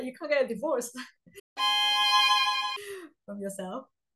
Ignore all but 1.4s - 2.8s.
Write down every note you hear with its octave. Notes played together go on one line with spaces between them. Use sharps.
G#5 C6